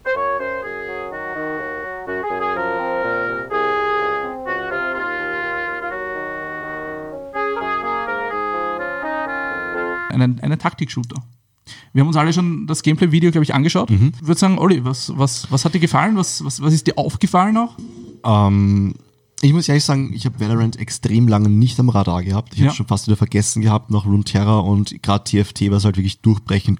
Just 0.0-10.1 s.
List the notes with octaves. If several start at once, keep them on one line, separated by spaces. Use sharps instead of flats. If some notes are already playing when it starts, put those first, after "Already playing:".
C5
F#2 C#5
F#2 C5
F#2 G#4
F#3
D#3 F#4
D#3
D#2
F#3
F#2 F#4
G#4
F#2
G#4
F3 A#4
C4
A#2
C2
C2 G#4
C2
C#2
C4
C#2 F#4
C3 F4
D#2 F4
D#2
D#2
D#2
F4
F#3 F#4
D#3
D#2
D#3
F#2
C#4
C#4 G#4
A#4
F#2 G#4
A#3 G#4
G#2 A#4
G#2 G#4
F3
C#4 F4
C#4 D#4
D#3 F4
F2
F2 F4